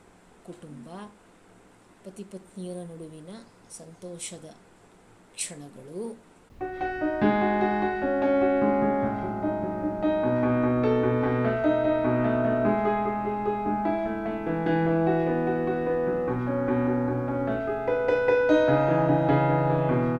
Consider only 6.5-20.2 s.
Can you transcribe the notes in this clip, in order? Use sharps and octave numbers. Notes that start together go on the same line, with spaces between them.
F#4
F#4
D#4
G#3
F#4
F#4
F#4
C#4
C#4
F#4
G#3
G#3
A2
F#3
D#4
F#3
D#4
D#4
B2
B2
B2
A4
B2
B2
A3
D#4
D#4
B2
A3
A3
G#3
G#4
G#4
G#4
G#4
G#3
E4
A3
A3
E3
E3
E3
F#4
B3
F#4
F#4
B3
F#3
B2
C#4
B2
B2
B2
C#4
A3
G#4
B4
B4
B4
D#4
C#3
E3
C#3
C#3
E3
E3
B2